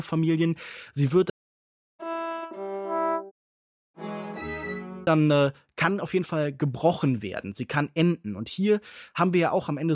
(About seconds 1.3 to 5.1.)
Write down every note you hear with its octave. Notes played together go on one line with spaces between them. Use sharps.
E4
G3
E4
E3 F#3 G#3
D#2 D#4 G#4 E6 B6
F#3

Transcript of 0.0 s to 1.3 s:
Familien, sie wird